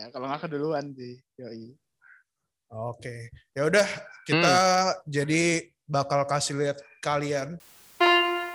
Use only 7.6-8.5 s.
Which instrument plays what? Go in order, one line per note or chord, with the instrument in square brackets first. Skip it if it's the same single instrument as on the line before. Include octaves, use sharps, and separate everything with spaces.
[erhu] F4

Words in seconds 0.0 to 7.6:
kalau nggak keduluan sih. Yoi. Oke. Ya udah kita jadi bakal kasih lihat kalian